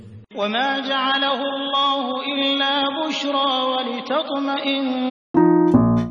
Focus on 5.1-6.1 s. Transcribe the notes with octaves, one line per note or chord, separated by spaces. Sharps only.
F3 D#4
A#1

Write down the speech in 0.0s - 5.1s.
وما جعله الله إلا بشرى ولتطمئن